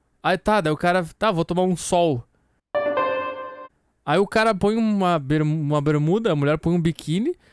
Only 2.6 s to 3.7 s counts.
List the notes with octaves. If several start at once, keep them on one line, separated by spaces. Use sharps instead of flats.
D5
D4
C5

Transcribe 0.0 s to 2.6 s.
Aí tá, daí o cara, tá, vou tomar um sol.